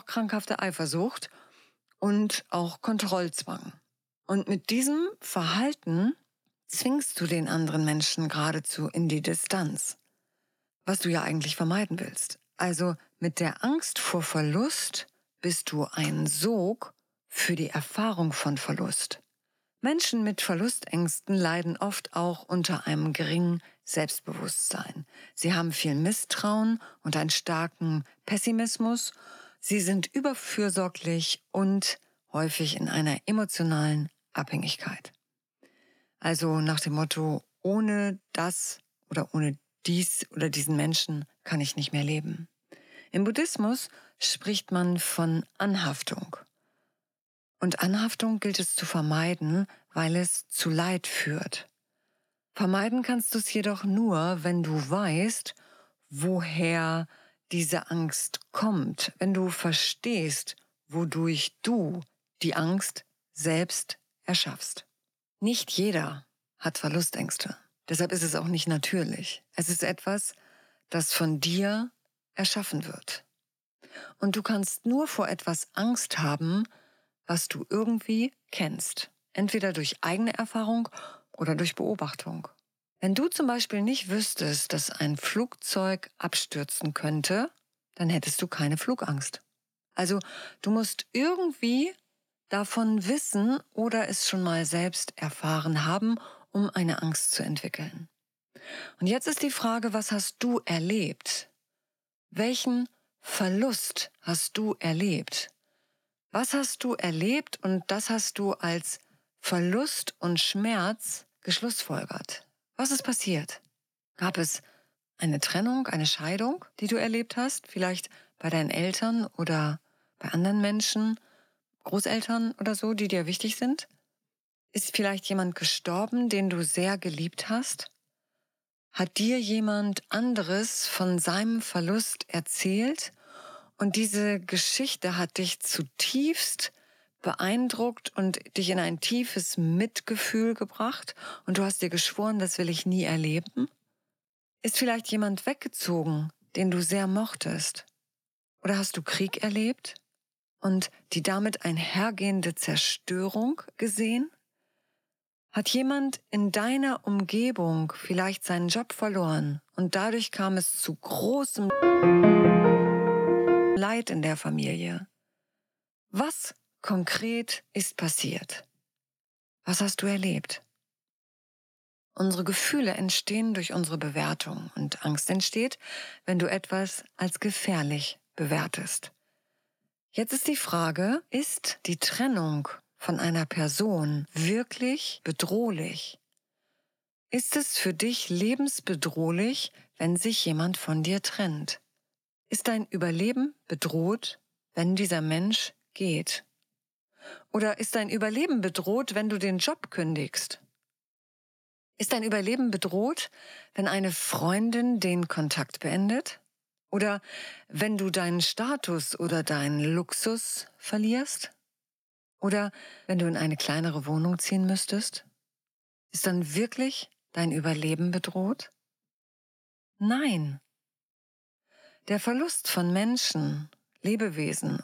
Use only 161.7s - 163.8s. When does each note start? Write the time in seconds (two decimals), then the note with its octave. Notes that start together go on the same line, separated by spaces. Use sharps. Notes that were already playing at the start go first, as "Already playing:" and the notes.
Already playing: C#5
161.82 F4
162.03 F3
162.23 G#3
162.44 F3
162.64 A#4
162.86 A#4
163.07 A#4
163.27 F4
163.47 F4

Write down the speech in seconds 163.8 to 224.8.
Leid in der Familie? Was konkret ist passiert? Was hast du erlebt? Unsere Gefühle entstehen durch unsere Bewertung und Angst entsteht, wenn du etwas als gefährlich bewertest. Jetzt ist die Frage, ist die Trennung von einer Person wirklich bedrohlich? Ist es für dich lebensbedrohlich, wenn sich jemand von dir trennt? Ist dein Überleben bedroht, wenn dieser Mensch geht? Oder ist dein Überleben bedroht, wenn du den Job kündigst? Ist dein Überleben bedroht, wenn eine Freundin den Kontakt beendet? Oder wenn du deinen Status oder deinen Luxus verlierst? Oder wenn du in eine kleinere Wohnung ziehen müsstest? Ist dann wirklich dein Überleben bedroht? Nein. Der Verlust von Menschen, Lebewesen